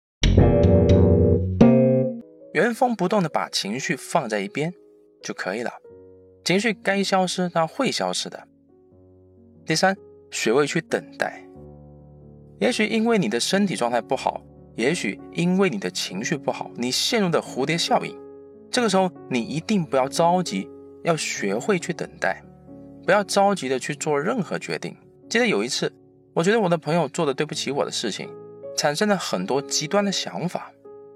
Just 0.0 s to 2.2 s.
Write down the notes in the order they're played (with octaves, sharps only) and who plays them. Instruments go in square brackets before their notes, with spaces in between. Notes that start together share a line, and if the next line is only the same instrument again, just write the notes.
[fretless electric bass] F1
[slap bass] E2 A#2
[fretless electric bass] F#2
F#2
[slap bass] C3 [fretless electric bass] A#3